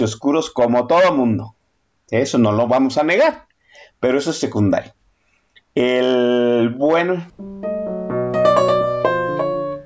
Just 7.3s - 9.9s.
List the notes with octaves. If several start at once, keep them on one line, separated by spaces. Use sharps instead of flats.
G3
A3 D#5
F#3
B2
F#3 D#5
D5
B2 C#5
D5
B2
F3 C5
D3
C#5
D3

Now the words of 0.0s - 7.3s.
y oscuros como todo mundo. Eso no lo vamos a negar, pero eso es secundario. El buen